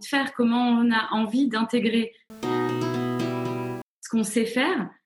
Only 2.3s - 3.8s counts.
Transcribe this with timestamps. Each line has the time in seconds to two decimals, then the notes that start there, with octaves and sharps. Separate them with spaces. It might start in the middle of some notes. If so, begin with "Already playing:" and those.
Already playing: A3
2.43 B2 D#4
2.69 B2
2.81 E4
2.94 B3
3.19 G3 E4
3.45 G3